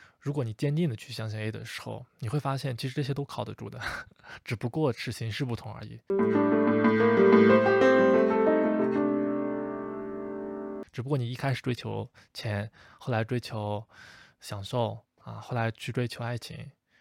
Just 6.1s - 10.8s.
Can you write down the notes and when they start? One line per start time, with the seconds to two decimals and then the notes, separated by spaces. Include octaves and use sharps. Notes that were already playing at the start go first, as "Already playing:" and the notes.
Already playing: G3
6.19 A2
6.35 D4
6.52 A3
6.67 A2
6.84 A2
7.00 A#3
7.17 G3
7.33 A2
7.50 C5
7.66 G4
7.81 C4
7.98 G3
8.14 A3
8.30 A4
8.47 D#4
8.64 A3
8.79 C3
8.95 D4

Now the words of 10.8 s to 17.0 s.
只不过你一开始追求钱，后来追求享受啊，后来去追求爱情